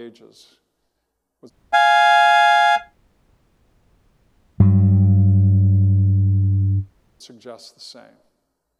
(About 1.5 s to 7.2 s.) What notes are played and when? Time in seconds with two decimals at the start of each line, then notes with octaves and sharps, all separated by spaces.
1.73 F5 G#5
4.60 G2 F#3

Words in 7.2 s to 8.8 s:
suggest the same.